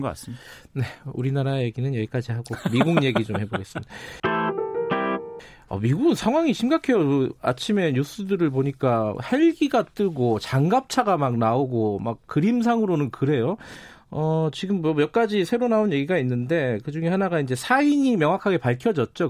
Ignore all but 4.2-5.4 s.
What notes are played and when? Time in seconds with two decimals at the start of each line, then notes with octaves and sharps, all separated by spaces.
4.24 E3 A3 E4 G4 A4 C5
4.48 G4
4.58 A4
4.74 A#4
4.91 G3 C4 E4 G4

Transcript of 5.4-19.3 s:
어, 미국은 상황이 심각해요. 아침에 뉴스들을 보니까 헬기가 뜨고 장갑차가 막 나오고 막 그림상으로는 그래요. 어, 지금 뭐몇 가지 새로 나온 얘기가 있는데 그 중에 하나가 이제 사인이 명확하게 밝혀졌죠.